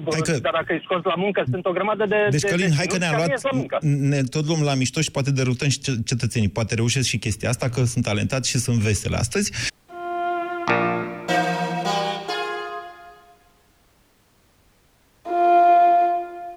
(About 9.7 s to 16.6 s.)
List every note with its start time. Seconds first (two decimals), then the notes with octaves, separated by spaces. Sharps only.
9.93 F4
10.68 A#1 A#2
11.28 E3 A#3 D#4
11.85 G3 A#3 F#4
12.28 F4 G#4
15.30 F4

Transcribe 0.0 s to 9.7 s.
că... dar dacă îi scos la muncă, sunt o grămadă de... Deci, de Călin, hai că deținuți ne-am care luat, ies la muncă. ne tot luăm la mișto și poate derutăm și ce- cetățenii. Poate reușesc și chestia asta, că sunt talentat și sunt vesel astăzi.